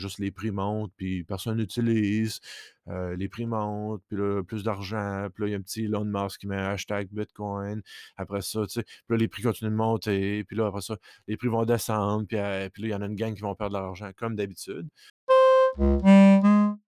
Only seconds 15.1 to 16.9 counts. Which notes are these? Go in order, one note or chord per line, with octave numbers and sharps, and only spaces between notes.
C5
C#2
G3
G#3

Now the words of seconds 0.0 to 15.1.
Juste les prix montent, puis personne n'utilise. Euh, les prix montent, puis là, plus d'argent. Puis là, il y a un petit Elon Musk qui met un hashtag Bitcoin. Après ça, tu sais, puis là, les prix continuent de monter. Puis là, après ça, les prix vont descendre. Puis, euh, puis là, il y en a une gang qui vont perdre de l'argent, comme d'habitude.